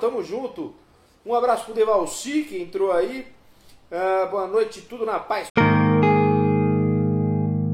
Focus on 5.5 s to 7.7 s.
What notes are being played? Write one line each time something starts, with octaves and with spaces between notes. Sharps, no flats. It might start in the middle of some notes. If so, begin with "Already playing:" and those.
G#2 D#3 A#3 A#4
G#4